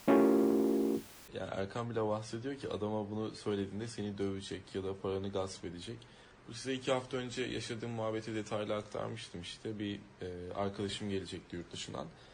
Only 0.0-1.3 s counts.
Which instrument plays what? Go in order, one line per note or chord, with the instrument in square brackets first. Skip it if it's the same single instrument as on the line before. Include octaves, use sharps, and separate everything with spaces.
[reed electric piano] A3 C#4 E4 F4 G4 A#4